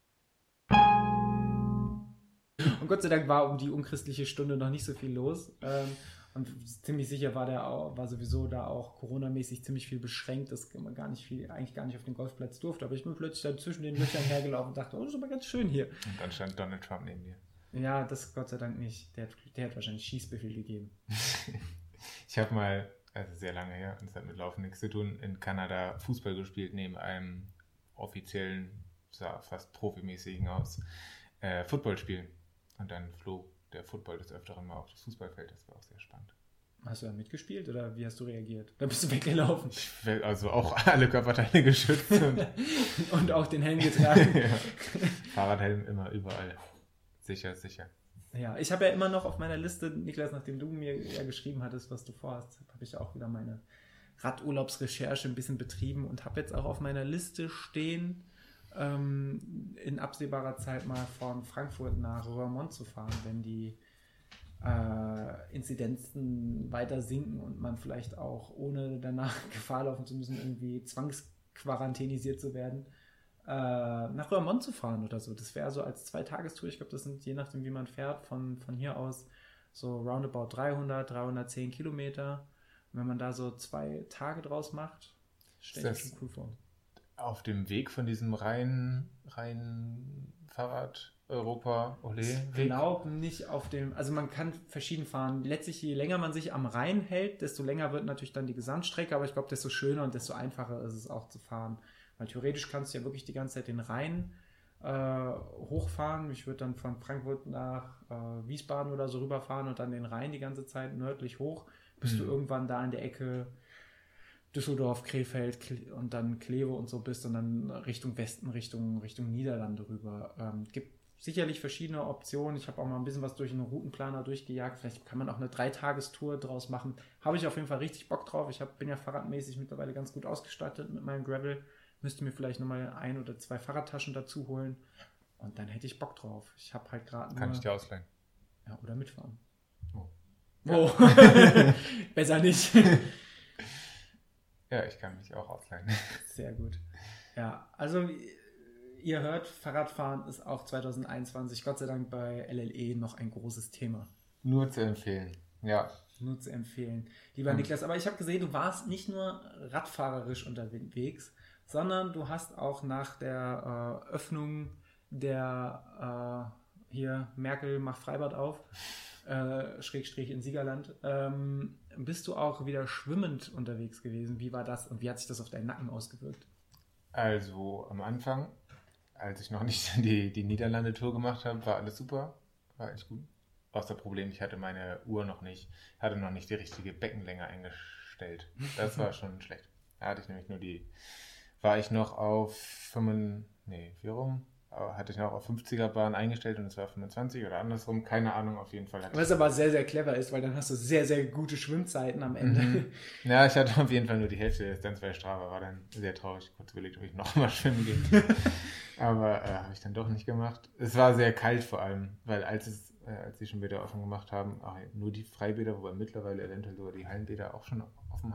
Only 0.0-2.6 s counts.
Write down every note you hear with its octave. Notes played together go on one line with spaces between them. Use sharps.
B1 G#3 G#5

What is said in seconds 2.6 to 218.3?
und Gott sei Dank war um die unchristliche Stunde noch nicht so viel los. Ähm, und ziemlich sicher war der auch, war sowieso da auch Corona-mäßig ziemlich viel beschränkt, dass man gar nicht viel, eigentlich gar nicht auf den Golfplatz durfte. Aber ich bin plötzlich dann zwischen den Löchern hergelaufen und dachte, oh, das ist aber ganz schön hier. Und dann stand Donald Trump neben dir. Ja, das Gott sei Dank nicht. Der, der hat wahrscheinlich Schießbefehl gegeben. ich habe mal, also sehr lange her, und es hat mit Laufen nichts zu tun, in Kanada Fußball gespielt, neben einem offiziellen, sah fast profimäßigen aus, äh, Footballspiel. Und dann flog der Football des Öfteren mal auf das Fußballfeld. Das war auch sehr spannend. Hast du da mitgespielt oder wie hast du reagiert? Da bist du weggelaufen. Also auch alle Körperteile geschützt. Und, und auch den Helm getragen. ja. Fahrradhelm immer überall. Sicher, sicher. Ja, ich habe ja immer noch auf meiner Liste, Niklas, nachdem du mir ja geschrieben hattest, was du vorhast, habe ich auch wieder meine Radurlaubsrecherche ein bisschen betrieben und habe jetzt auch auf meiner Liste stehen, ähm, in absehbarer Zeit mal von Frankfurt nach Roermond zu fahren, wenn die äh, Inzidenzen weiter sinken und man vielleicht auch ohne danach Gefahr laufen zu müssen, irgendwie zwangsquarantänisiert zu werden, äh, nach Roermond zu fahren oder so. Das wäre so als Zweitagestour, ich glaube, das sind je nachdem, wie man fährt, von, von hier aus so roundabout 300, 310 Kilometer. Und wenn man da so zwei Tage draus macht, stelle ich mir schon cool vor auf dem Weg von diesem rein, rein Fahrrad Europa Ole Genau, nicht auf dem, also man kann verschieden fahren. Letztlich, je länger man sich am Rhein hält, desto länger wird natürlich dann die Gesamtstrecke, aber ich glaube, desto schöner und desto einfacher ist es auch zu fahren. Weil theoretisch kannst du ja wirklich die ganze Zeit den Rhein äh, hochfahren. Ich würde dann von Frankfurt nach äh, Wiesbaden oder so rüberfahren und dann den Rhein die ganze Zeit nördlich hoch, bis mhm. du irgendwann da in der Ecke Düsseldorf, Krefeld und dann Kleve und so bist und dann Richtung Westen, Richtung, Richtung Niederlande rüber. Ähm, gibt sicherlich verschiedene Optionen. Ich habe auch mal ein bisschen was durch einen Routenplaner durchgejagt. Vielleicht kann man auch eine Dreitagestour draus machen. Habe ich auf jeden Fall richtig Bock drauf. Ich hab, bin ja fahrradmäßig mittlerweile ganz gut ausgestattet mit meinem Gravel. Müsste mir vielleicht nochmal ein oder zwei Fahrradtaschen dazu holen. Und dann hätte ich Bock drauf. Ich habe halt gerade. Kann ich dir ausleihen? Ja, oder mitfahren. Oh. oh. Besser nicht. Ja, ich kann mich auch ausleihen. Sehr gut. Ja, also ihr hört, Fahrradfahren ist auch 2021 Gott sei Dank bei LLE noch ein großes Thema. Nur zu empfehlen, ja. Nur zu empfehlen. Lieber Und Niklas, aber ich habe gesehen, du warst nicht nur radfahrerisch unterwegs, sondern du hast auch nach der äh, Öffnung der äh, hier Merkel macht Freibad auf, äh, Schrägstrich in Siegerland, ähm, bist du auch wieder schwimmend unterwegs gewesen. Wie war das und wie hat sich das auf deinen Nacken ausgewirkt? Also am Anfang, als ich noch nicht die, die Niederlande-Tour gemacht habe, war alles super, war echt gut. Außer Problem, ich hatte meine Uhr noch nicht, hatte noch nicht die richtige Beckenlänge eingestellt. Das war schon schlecht. Da hatte ich nämlich nur die, war ich noch auf 5, nee, wie rum? Hatte ich noch auf 50er Bahn eingestellt und es war 25 oder andersrum, keine Ahnung, auf jeden Fall. Was aber sehr, sehr clever ist, weil dann hast du sehr, sehr gute Schwimmzeiten am Ende. Mhm. Ja, ich hatte auf jeden Fall nur die Hälfte der Distanz bei Strava, war dann sehr traurig, kurz überlegt, ob ich nochmal schwimmen gehe. aber äh, habe ich dann doch nicht gemacht. Es war sehr kalt vor allem, weil als es äh, als sie schon wieder offen gemacht haben, ach, nur die Freibäder, wobei mittlerweile eventuell sogar die Hallenbäder auch schon offen